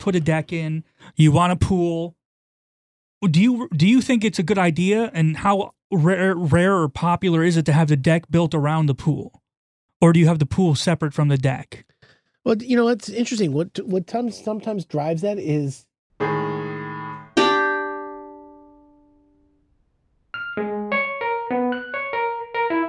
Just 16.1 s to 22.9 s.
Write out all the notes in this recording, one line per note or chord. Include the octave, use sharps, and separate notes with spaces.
A2 D#3 G#3 G#4
D4 G4 G5
F6
G#3
C#5
A#4
B3
F#6
C#5
A#4
A#4
E4